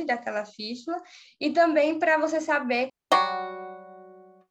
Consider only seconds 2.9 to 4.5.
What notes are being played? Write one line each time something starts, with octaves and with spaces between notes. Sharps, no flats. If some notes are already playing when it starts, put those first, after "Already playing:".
F#3 G3 F#4